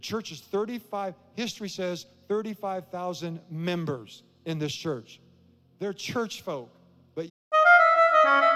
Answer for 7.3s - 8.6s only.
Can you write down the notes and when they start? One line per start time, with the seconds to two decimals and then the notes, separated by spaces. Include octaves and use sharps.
7.53 D#5
7.65 F5
7.79 E5
7.96 E5
8.13 D#5
8.26 C#4
8.41 E5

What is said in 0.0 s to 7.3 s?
church is 35, history says 35,000 members in this church. They're church folk, but